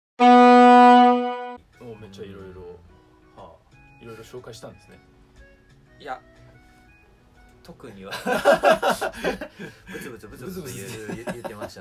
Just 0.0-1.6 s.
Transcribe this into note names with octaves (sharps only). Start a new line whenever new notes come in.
B3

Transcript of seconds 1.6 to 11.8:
り。おめっちゃいろいろはあいろいろ紹介したんですね。いや特には。ブツブツブツブツブツブ言う言言ってました。